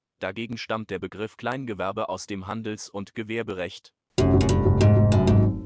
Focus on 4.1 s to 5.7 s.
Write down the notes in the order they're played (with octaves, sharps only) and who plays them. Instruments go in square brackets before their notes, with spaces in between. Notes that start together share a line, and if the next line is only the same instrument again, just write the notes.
[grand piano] F1 [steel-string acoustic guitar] F#2
[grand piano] F1
[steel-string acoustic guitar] F#2
[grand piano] F1 [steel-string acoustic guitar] G2
[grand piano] F1
[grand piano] F1 [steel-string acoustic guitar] G#2
[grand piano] F1
[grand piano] F#2 [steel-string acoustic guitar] A2
[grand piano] G#1 [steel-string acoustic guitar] G#2